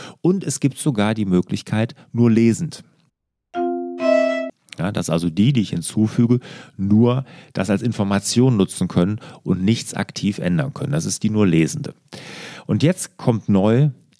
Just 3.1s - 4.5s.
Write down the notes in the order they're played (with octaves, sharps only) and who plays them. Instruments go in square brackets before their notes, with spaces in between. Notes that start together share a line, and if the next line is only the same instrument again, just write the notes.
[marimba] C4 F4 F5
[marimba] C4 E4 D#5 [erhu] E5